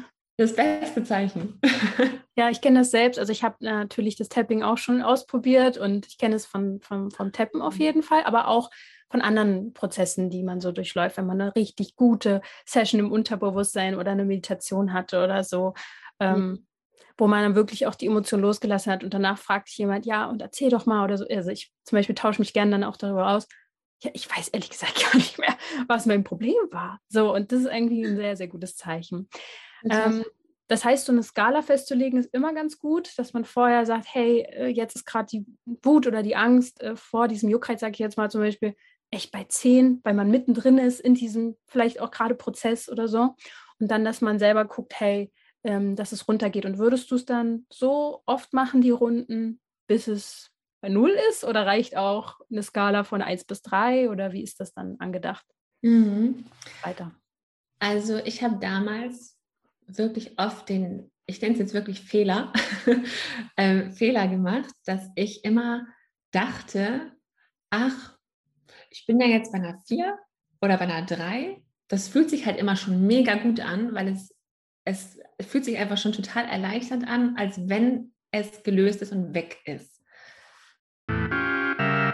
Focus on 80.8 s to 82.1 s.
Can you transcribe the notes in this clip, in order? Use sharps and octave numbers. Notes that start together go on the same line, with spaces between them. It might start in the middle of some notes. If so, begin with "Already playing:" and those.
E2 A2
C#4 F4 G4
C#3 G3 A#4 E5 F5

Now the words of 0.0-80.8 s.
Das beste Zeichen. ja, ich kenne das selbst. Also ich habe natürlich das Tapping auch schon ausprobiert und ich kenne es von, von, vom Tappen auf jeden Fall, aber auch von anderen Prozessen, die man so durchläuft, wenn man eine richtig gute Session im Unterbewusstsein oder eine Meditation hatte oder so. Ähm, wo man dann wirklich auch die Emotion losgelassen hat und danach fragt sich jemand, ja, und erzähl doch mal oder so. Also ich zum Beispiel tausche mich gerne dann auch darüber aus. Ja, ich weiß ehrlich gesagt gar nicht mehr, was mein Problem war. So, und das ist irgendwie ein sehr, sehr gutes Zeichen. Ähm, das heißt, so eine Skala festzulegen ist immer ganz gut, dass man vorher sagt, hey, äh, jetzt ist gerade die Wut oder die Angst äh, vor diesem Juckreiz, sage ich jetzt mal zum Beispiel, echt bei 10, weil man mittendrin ist in diesem vielleicht auch gerade Prozess oder so. Und dann, dass man selber guckt, hey, ähm, dass es runtergeht. Und würdest du es dann so oft machen, die Runden, bis es 0 ist? Oder reicht auch eine Skala von 1 bis 3? Oder wie ist das dann angedacht? Mhm. Weiter. Also ich habe damals wirklich oft den, ich nenne es jetzt wirklich Fehler, äh, Fehler gemacht, dass ich immer dachte, ach, ich bin ja jetzt bei einer 4 oder bei einer 3. Das fühlt sich halt immer schon mega gut an, weil es, es, es fühlt sich einfach schon total erleichternd an, als wenn es gelöst ist und weg ist.